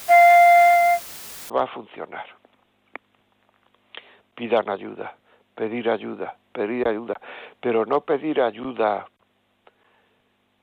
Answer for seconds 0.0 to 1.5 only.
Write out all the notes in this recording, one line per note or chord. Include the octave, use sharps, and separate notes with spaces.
F5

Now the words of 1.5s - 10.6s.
va a funcionar. Pidan ayuda, pedir ayuda, pedir ayuda, pero no pedir ayuda